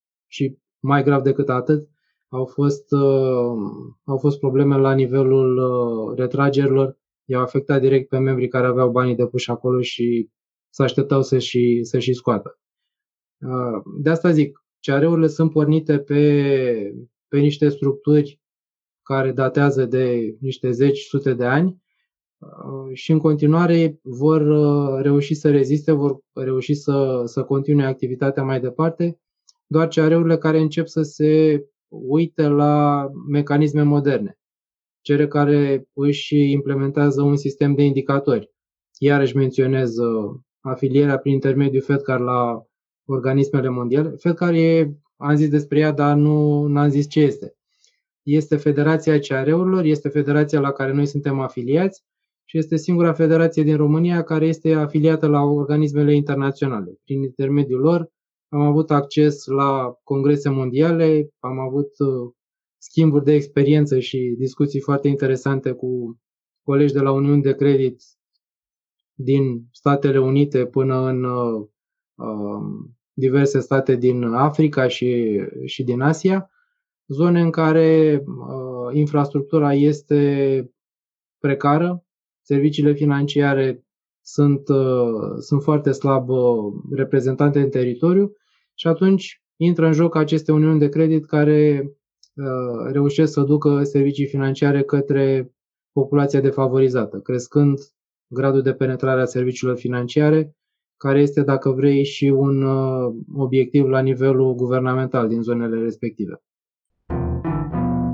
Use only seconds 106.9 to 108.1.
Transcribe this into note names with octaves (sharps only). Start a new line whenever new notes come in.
E1 D#2 C3 F3
G#1 D3 E3
D#1 B2 F3 B3